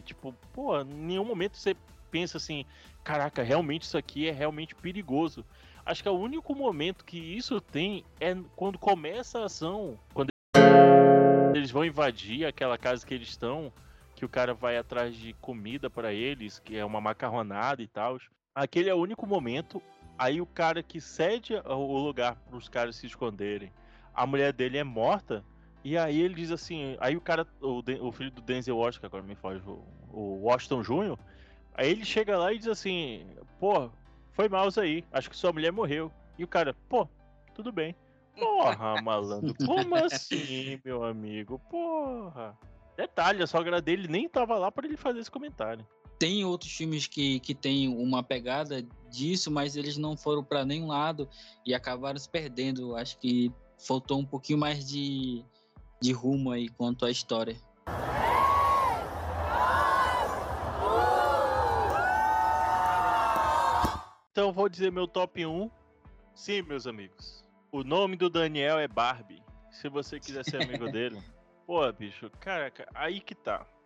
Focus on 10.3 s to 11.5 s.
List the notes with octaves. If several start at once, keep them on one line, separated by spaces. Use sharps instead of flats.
C#3 F3 A3